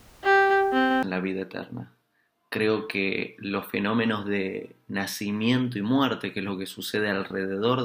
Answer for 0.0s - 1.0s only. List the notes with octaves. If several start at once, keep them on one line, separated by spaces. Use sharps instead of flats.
G4
C4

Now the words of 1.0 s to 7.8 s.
en la vida eterna creo que los fenómenos de nacimiento y muerte, que es lo que sucede alrededor